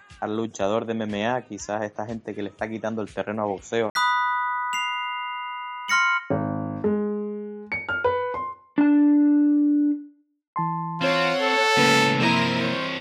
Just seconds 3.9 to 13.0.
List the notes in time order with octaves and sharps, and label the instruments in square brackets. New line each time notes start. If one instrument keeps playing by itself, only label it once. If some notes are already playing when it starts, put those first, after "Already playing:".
[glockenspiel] B5 D#6 F#6 B6
C7 F7
C6 F6 A#6 C#7 F#7
[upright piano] G#1
G#3
C#7
F6
B4
C6
[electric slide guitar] D4 A5
[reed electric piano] E3 A5 C6
[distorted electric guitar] C4 [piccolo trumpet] F4 [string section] C#5 F#5
[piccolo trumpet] A4
[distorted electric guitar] C#2 A2 [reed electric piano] A#3 C#4 B4
[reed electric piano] C3 F3 A#3 [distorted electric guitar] C4 D#5 [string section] E4 A#4 C5
[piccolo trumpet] C5 [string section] C#5